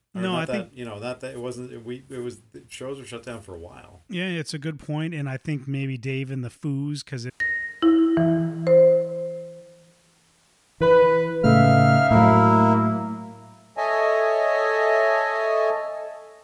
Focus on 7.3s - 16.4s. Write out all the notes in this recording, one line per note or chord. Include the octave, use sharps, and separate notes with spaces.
A#6
E4
E3
C5
E3 B4
A2 C#3 A3 D#4 E5 F5 F6
A2 F#3 A#3 E4
A4 C#5 D#5 E5 G#5 A5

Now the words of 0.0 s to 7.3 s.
Or No, I that, think- you know not that it wasn't. It, we it was the shows were shut down for a while. Yeah, it's a good point, and I think maybe Dave and the Foos, because they